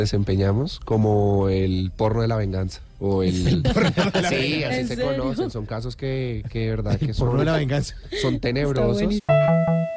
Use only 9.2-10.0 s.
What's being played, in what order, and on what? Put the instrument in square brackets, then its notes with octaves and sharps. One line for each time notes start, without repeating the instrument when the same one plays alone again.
[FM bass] D3 [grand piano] E5
[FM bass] E3
E3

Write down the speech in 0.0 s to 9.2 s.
desempeñamos como el porno de la venganza o el sí, así ¿En se serio? conocen, son casos que, que de verdad que son porno de la venganza. son tenebrosos